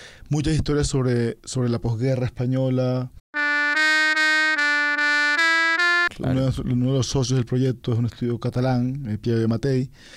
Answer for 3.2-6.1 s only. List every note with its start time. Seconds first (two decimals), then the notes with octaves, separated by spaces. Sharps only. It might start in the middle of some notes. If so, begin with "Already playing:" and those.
3.34 D4
3.75 D#4
4.15 D#4
4.56 D4
4.97 D4
5.37 E4
5.77 F4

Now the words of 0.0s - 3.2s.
muchas historias sobre, sobre la posguerra española.